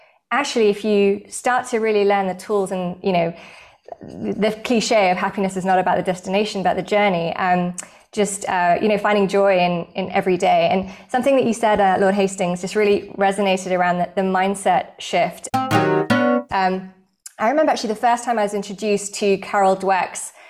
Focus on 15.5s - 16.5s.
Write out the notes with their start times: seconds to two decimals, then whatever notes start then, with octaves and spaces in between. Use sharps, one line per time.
15.54 C4
15.71 D#3 F#3 G4
16.10 B3 C#4 D4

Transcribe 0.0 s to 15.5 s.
actually, if you start to really learn the tools and you know the cliche of happiness is not about the destination, but the journey. Um, just uh, you know finding joy in in every day. And something that you said, uh, Lord Hastings, just really resonated around the, the mindset shift.